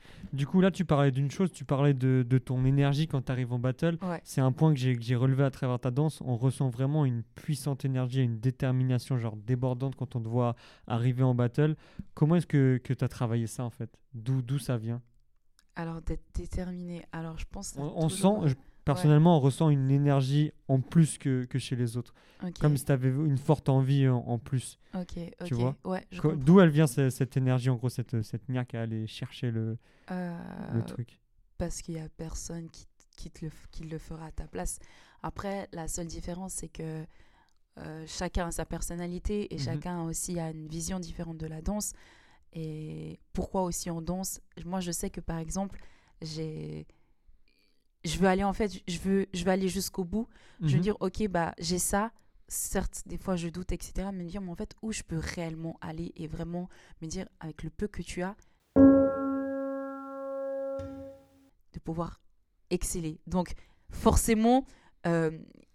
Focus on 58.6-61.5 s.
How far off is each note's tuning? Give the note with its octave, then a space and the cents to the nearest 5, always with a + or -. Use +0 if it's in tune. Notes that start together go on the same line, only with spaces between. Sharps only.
C#4 -35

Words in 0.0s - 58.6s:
Du coup, là, tu parlais d'une chose, tu parlais de, de ton énergie quand tu arrives en battle. Ouais. C'est un point que j'ai relevé à travers ta danse. On ressent vraiment une puissante énergie, et une détermination genre débordante quand on te voit arriver en battle. Comment est-ce que, que tu as travaillé ça en fait? D'où ça vient? Alors, d'être déterminé. Alors, je pense. On, sent, je- personnellement, on ressent une énergie en plus que, que chez les autres. Comme si tu avais une forte envie en, en plus. ok, ok. tu vois Ouais. D'où elle vient ce- cette énergie, en gros, cette, cette niaque à aller chercher le, Euh, le truc? parce qu'il y a personne qui, qui, te le, qui le fera à ta place. Après, la seule différence, c'est que euh, chacun a sa personnalité et Mhm. chacun aussi a une vision différente de la danse. Et pourquoi aussi on danse? Moi, je sais que par exemple, j'ai. Je veux aller en fait, je veux, je veux aller jusqu'au bout. Je veux Mhm. dire, ok, bah j'ai ça. Certes, des fois je doute, etc. Mais me dire, mais en fait, où je peux réellement aller et vraiment me dire, avec le peu que tu as,